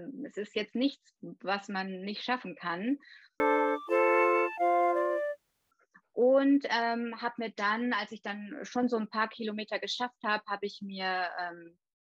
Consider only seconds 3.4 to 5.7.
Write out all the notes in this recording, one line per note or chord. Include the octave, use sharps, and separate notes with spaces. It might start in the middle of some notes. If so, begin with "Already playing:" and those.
Already playing: D4 A4 C5 D6
F4 A4 C5 A5
F4 C5 F5
D5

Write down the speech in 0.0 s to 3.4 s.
es ist jetzt nichts, was man nicht schaffen kann.